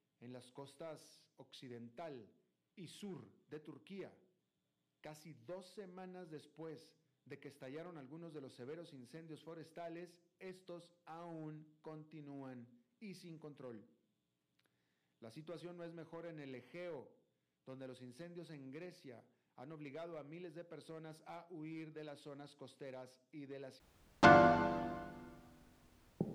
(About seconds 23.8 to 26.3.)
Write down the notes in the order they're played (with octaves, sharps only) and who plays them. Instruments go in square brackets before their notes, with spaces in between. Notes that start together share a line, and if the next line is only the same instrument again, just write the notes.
[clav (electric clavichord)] G1 E2 D4 F4 F5 F#5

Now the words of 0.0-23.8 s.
en las costas occidental y sur de Turquía, casi dos semanas después de que estallaron algunos de los severos incendios forestales, estos aún continúan y sin control. La situación no es mejor en el Egeo, donde los incendios en Grecia han obligado a miles de personas a huir de las zonas costeras y de las